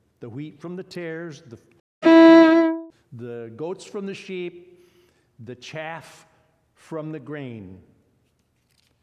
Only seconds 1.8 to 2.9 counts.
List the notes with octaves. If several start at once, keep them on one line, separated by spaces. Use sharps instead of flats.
E4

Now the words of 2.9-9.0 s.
the goats from the sheep, the chaff from the grain.